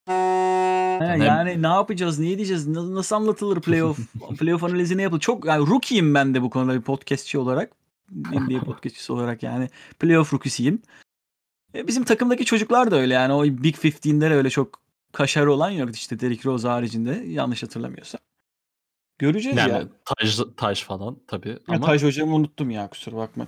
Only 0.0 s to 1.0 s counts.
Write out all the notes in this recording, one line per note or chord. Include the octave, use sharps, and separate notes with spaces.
F#3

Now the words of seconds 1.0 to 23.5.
Aynen Hem- yani ne yapacağız, ne diyeceğiz, na- nasıl anlatılır playoff, playoff analizi ne yapılır? Çok yani rookie'yim ben de bu konuda bir podcastçi olarak. NBA podcastçisi olarak yani playoff rookie'siyim. E, bizim takımdaki çocuklar da öyle yani o Big 15'lere öyle çok kaşarı olan yok işte Derrick Rose haricinde yanlış hatırlamıyorsam. Göreceğiz yani ya. Taj, Taj falan tabii Ya ama Taj hocamı unuttum ya kusura bakma.